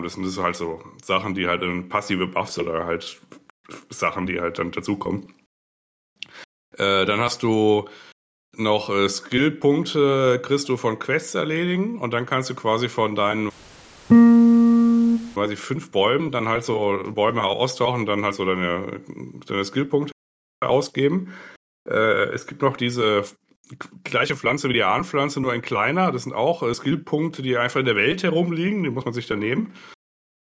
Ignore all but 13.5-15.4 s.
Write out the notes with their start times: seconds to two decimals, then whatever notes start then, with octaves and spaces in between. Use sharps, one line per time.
14.11 A#3